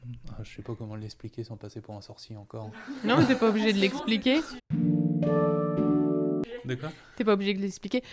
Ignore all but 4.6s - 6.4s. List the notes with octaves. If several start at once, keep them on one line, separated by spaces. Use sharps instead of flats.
D#3 F3 A3 A#3 D4
A4 D5
A3 B3 D4 F#4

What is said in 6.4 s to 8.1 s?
De quoi? T'es pas obligé de l'expliquer.